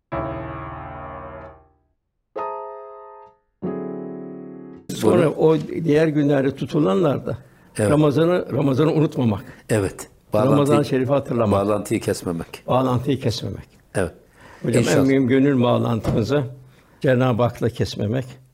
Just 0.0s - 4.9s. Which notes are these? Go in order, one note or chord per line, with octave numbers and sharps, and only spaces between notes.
A#1 D#2 C#3 E4
G#4 C5 E5 A5 A#5 D#6
D3 F#3 C4 E4 G#4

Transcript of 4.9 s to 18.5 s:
Sonra bunu- o diğer günlerde tutulanlar da Evet. Ramazan'ı Ramazan'ı unutmamak. evet. Ramazan-ı Şerif'i hatırlamak. Bağlantıyı kesmemek. Bağlantıyı kesmemek. Evet. Hocam İnşallah. en mühim gönül bağlantımızı Cenab-ı Hak'la kesmemek.